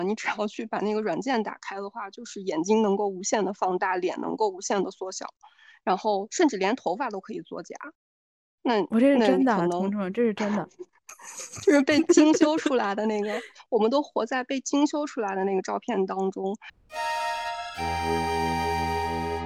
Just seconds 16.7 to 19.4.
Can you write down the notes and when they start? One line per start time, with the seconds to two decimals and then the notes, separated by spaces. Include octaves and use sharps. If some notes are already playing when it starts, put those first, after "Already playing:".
16.90 D#5 F5 A#5 E6 G#6
17.75 E2 G#4 G5 A#5